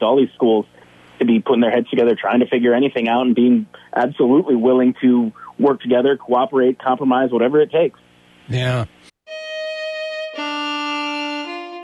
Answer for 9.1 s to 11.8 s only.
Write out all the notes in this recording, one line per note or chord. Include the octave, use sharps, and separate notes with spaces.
D#5
D4 F6
F4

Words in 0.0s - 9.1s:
all these schools to be putting their heads together, trying to figure anything out, and being absolutely willing to work together, cooperate, compromise, whatever it takes. Yeah.